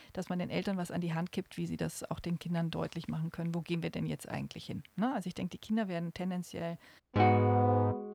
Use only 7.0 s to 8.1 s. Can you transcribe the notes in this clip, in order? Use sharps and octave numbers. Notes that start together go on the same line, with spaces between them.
G#2 G#3 B3 F#4